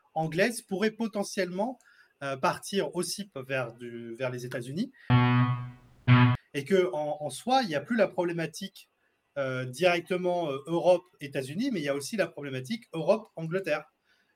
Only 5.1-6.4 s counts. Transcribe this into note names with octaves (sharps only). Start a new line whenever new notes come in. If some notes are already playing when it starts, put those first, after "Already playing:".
Already playing: B2
B2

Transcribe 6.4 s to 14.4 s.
et que en, soi, il n'y a plus la problématique euh, directement Europe-États-Unis, mais il y a aussi la problématique Europe-Angleterre.